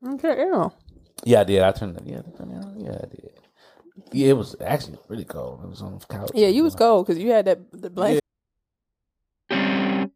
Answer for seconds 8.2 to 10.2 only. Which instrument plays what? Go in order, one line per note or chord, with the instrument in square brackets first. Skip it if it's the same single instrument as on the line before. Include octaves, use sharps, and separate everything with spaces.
[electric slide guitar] G3 C4 C#4 G4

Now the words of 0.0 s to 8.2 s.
okay, yeah. Yeah, I did. I turned. Yeah, I turned it on. yeah, I did. Yeah, it was actually really cold. It was on the couch. Yeah, you was cold because you had that the blanket.